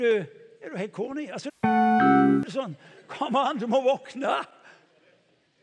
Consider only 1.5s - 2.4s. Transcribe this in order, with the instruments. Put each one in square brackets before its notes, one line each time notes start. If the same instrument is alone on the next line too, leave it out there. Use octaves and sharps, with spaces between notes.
[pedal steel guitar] A3 [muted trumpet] F#5
[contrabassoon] C#2 [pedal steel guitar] G4 E6 G6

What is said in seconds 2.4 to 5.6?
det er sånn Kom an, du må våkne!